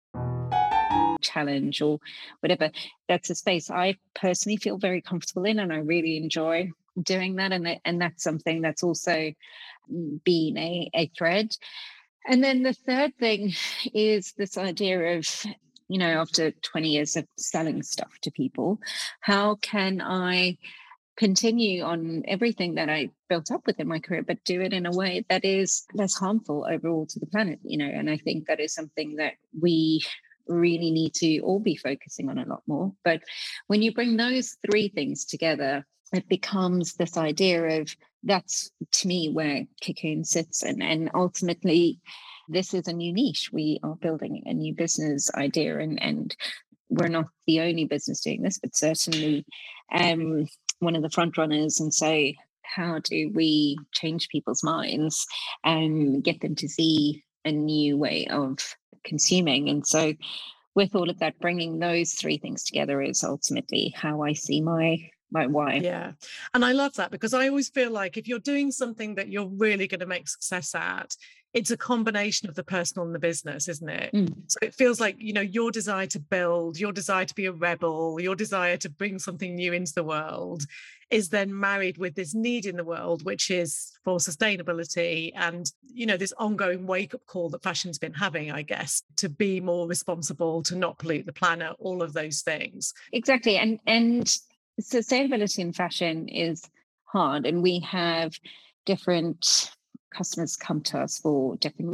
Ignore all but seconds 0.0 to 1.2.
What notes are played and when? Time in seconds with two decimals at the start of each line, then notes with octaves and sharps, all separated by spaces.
0.14 E2 B2
0.52 F#5 G#5
0.71 G5 A5
0.90 G2 E3 G#5 A#5